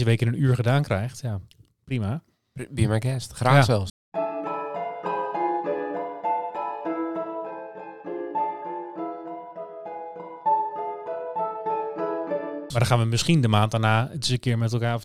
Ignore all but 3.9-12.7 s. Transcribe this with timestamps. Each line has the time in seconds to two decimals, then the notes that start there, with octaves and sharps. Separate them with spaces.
4.14 D4 A4 E5 G#5
4.43 A4 D5 G#5 B5
4.74 B4 F5 B5
5.03 G#4 C5 G#5 B5
5.34 F4 B4 F5 G#5
5.64 D4 G#4 B4 D5
5.94 B4 F5 B5
6.24 B4 F5 A5
6.54 A4 D5 G#5 B5
6.85 E4 B4 F5 B5
7.15 A4 E5 B5
7.45 A4 C5 G#5
7.75 A4 C5 G#5
8.04 D4 F4 G#4 C5
8.35 G#4 D5 F5 A5
8.65 F4 B4 D5 G#5
8.95 E4 G#4 B4 F5
9.26 B4 F5 B5
9.56 G#4 B4 E5
9.85 B4 F5 G#5
10.16 B4 F5 B5
10.46 G#4 D5 A5
10.75 G#4 B4 F5
11.06 B4 E5 B5
11.36 A4 E5 A5
11.66 A4 D5 G#5
11.96 E4 G#4 B4 E5
12.27 D4 A4 D5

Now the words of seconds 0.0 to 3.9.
week in een uur gedaan krijgt, ja, prima. Be my guest. Graag Ja, zelfs.